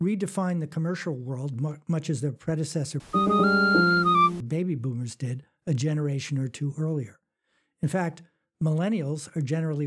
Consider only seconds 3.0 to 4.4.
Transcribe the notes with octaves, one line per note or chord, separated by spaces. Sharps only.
G3 D#6
G#3 D#6
G3 F6
F3
D#6
D6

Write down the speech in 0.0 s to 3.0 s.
redefined the commercial world much as their predecessor